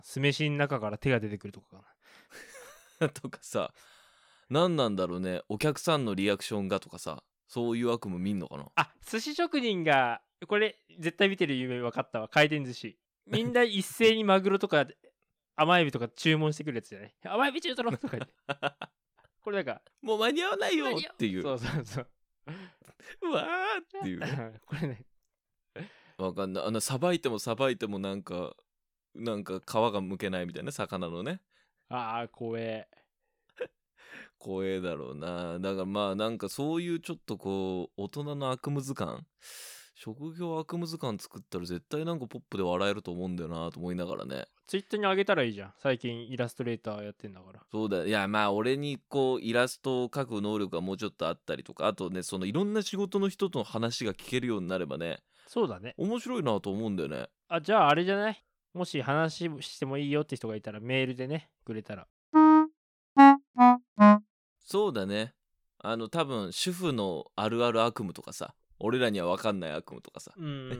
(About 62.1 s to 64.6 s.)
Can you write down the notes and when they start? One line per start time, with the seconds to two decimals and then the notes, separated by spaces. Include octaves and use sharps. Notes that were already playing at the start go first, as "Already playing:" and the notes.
62.35 D#4
63.18 C#4
63.59 B3
64.00 G#3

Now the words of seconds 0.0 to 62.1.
酢飯の中から手が出てくるとかかな。とかさ何なんだろうねお客さんのリアクションがとかさそういう悪夢見んのかな？あ、寿司職人が、これ絶対見てる夢分かったわ。回転寿司。みんな一斉にマグロとか甘エビとか注文してくるやつじゃない？甘エビ中トロとか言って。これなんか、もう間に合わないよっていうそうそうそう。うわーっていう これね。わかんないあのさばいてもさばいてもなんかなんか皮がむけないみたいな魚のねああ、怖え。怖えだろうなだからまあなんかそういうちょっとこう大人の悪夢図鑑職業悪夢図鑑作ったら絶対なんかポップで笑えると思うんだよなと思いながらねツイッターにあげたらいいじゃん。最近イラストレーターやってんだから。そうだよいやまあ俺にこうイラストを描く能力がもうちょっとあったりとかあとねそのいろんな仕事の人との話が聞けるようになればねそうだね。面白いなと思うんだよねあ、じゃああれじゃない？もし話してもいいよって人がいたらメールでね、くれたら。